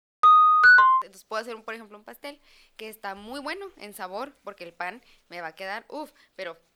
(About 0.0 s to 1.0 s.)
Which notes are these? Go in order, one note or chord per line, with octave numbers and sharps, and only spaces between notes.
D#6
F#6
C6